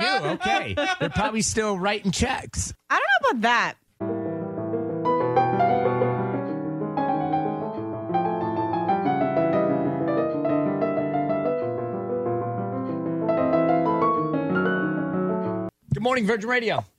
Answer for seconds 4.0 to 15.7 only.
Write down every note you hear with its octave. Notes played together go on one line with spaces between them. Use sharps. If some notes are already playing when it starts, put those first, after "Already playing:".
Already playing: A2 G3
A#3
E3
G3
A2
A#3
E3
B3 B5
B2
B2 G5
G3
F5
B3 F#5
B2
B2
G3
C#4
D#3
D#3
G#3
C#4 G#5
D#3 G5
F#5
D#3 G5
G#3
A3
A2
A2
F3 G5
A3 G#5
A2 A5
A2 A5
F3 G#5
G3 G5
C#3 F#5
C#3 E5
E3 E5
G3 D#5
C#3
C#3
E3
D5
A#3 D#5
D3
E5
D3 D#5
G3
A#3 E5
D3 E5
D3 F5
G3 E5
B3 E5
A#2
A#2
G3
B3
A#2
A#2
G3
C4
E3
E3
A3
E5
C4 D#5
E3 E5
E3 F5
A3 B5
A#3 C#6
D#3
C#4
F#3
F6
A#3 F#6
D#3
C#4
F#3
A3
A2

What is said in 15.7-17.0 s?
Good morning, Virgin Radio.